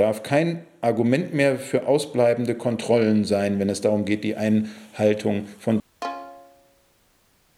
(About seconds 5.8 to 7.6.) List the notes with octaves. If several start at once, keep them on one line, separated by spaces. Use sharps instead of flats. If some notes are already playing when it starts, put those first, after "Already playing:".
C#4 F4